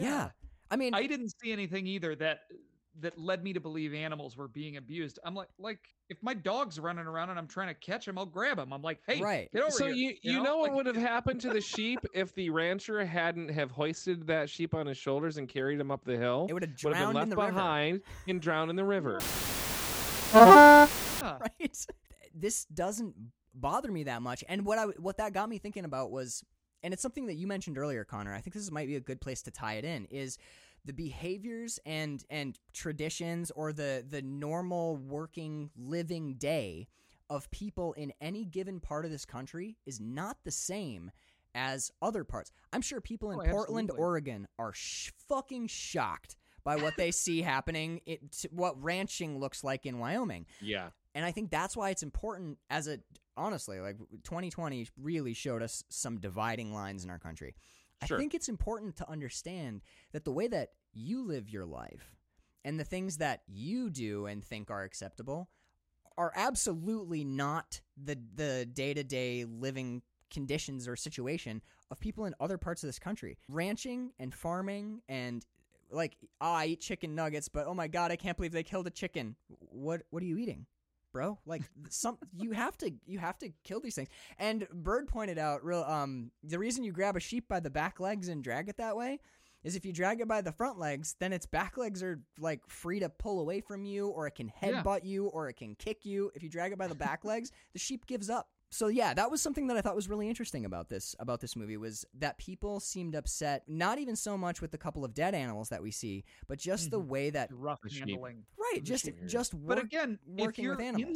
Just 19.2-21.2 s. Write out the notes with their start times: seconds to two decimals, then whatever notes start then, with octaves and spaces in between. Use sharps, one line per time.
20.34 A3
20.39 A#3
20.44 F#3
20.49 G4
20.54 D4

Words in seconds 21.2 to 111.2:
Yeah. right? This doesn't bother me that much. And what I what that got me thinking about was, and it's something that you mentioned earlier, Connor. I think this might be a good place to tie it in. Is the behaviors and and traditions or the the normal working living day of people in any given part of this country is not the same as other parts. I'm sure people in Oh, Portland, absolutely. Oregon are sh- fucking shocked by what they see happening, it, what ranching looks like in Wyoming. Yeah. And I think that's why it's important as a honestly, like 2020 really showed us some dividing lines in our country. Sure. I think it's important to understand that the way that you live your life and the things that you do and think are acceptable are absolutely not the the day-to-day living conditions or situation of people in other parts of this country. Ranching and farming and like oh, I eat chicken nuggets, but oh my god, I can't believe they killed a chicken. What what are you eating? Bro, like some you have to you have to kill these things. And Bird pointed out real um the reason you grab a sheep by the back legs and drag it that way is if you drag it by the front legs, then its back legs are like free to pull away from you, or it can Yeah. headbutt you, or it can kick you. If you drag it by the back legs, the sheep gives up. So yeah, that was something that I thought was really interesting about this about this movie was that people seemed upset, not even so much with the couple of dead animals that we see, but just the way that rough The sheep. handling. right, the just sheep. just But work- again, if working you're with animals.